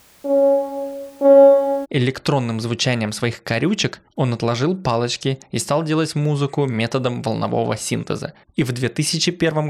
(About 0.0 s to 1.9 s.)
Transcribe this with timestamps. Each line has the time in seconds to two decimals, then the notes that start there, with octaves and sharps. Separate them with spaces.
0.25 C#4
1.21 C#4